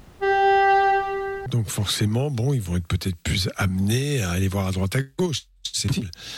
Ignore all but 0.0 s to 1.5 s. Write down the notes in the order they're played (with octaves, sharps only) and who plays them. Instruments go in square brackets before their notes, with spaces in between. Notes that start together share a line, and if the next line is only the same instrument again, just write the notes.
[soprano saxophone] G4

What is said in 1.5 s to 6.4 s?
Donc forcément, bon, ils vont être peut-être plus amenés à aller voir à droite à gauche. C'est tout.